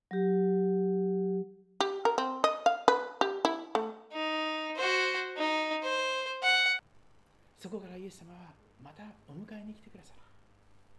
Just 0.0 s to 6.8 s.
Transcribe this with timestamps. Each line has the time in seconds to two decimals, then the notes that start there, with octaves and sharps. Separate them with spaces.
0.11 F#3 G4
1.80 G4
2.05 A#4
2.18 C4
2.44 D#5
2.66 F5
2.88 B4
3.21 G4
3.45 E4
3.75 A3
4.13 D#4
4.76 F#4 C5
5.37 D#4
5.83 C5
6.43 F#5